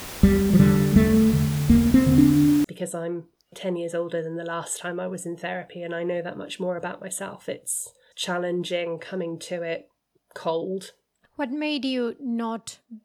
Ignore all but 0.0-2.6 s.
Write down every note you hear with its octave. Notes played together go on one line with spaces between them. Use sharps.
E2 G3
F3
D3 G3
E2 A3
D3
E2 A#3
C4
D3
D4